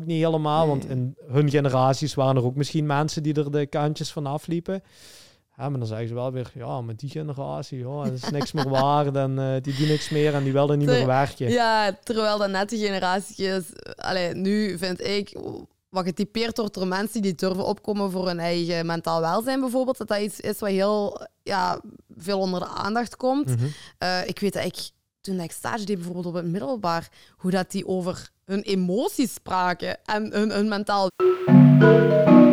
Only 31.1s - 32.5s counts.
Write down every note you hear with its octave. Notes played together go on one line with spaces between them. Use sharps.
F#4
D3 F#3 G3 B3
F4 A4 A#4 E5 B5
D#5
F3 G3 B3 D#4 F4 D5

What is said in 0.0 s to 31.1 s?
niet helemaal, want in hun generaties waren er ook misschien mensen die er de kantjes van afliepen. Ja, maar dan zeggen ze wel weer, ja, maar die generatie, ja, dat is niks meer waard en eh, die doen niks meer en die wilden niet meer werken. Ja, terwijl dat net de generatie is. Allee, nu vind ik, wat getypeerd wordt door mensen die durven opkomen voor hun eigen mentaal welzijn bijvoorbeeld, dat dat iets is wat heel ja, veel onder de aandacht komt. Mhm. Eh, ik weet dat ik, toen ik stage deed bijvoorbeeld op het middelbaar, hoe dat die over hun emoties spraken en hun, hun mentaal